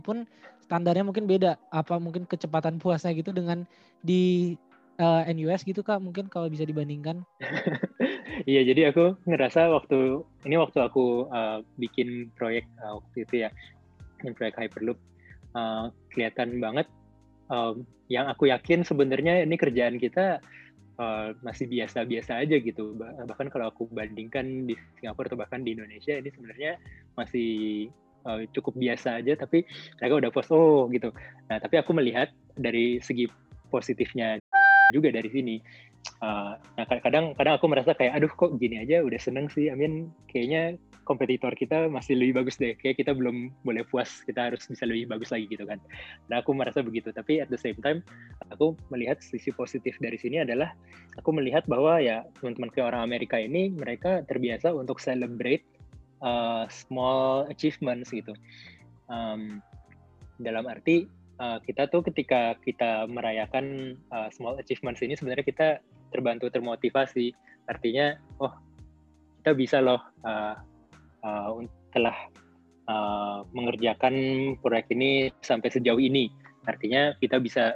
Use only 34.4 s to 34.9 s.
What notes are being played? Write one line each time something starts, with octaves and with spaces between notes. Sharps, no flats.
G5